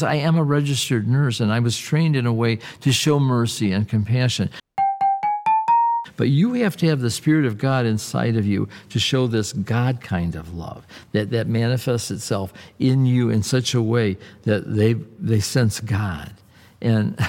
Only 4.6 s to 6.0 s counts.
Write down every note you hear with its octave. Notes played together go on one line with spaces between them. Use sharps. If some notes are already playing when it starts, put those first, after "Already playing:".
G5
G5
G#5
A5
A#5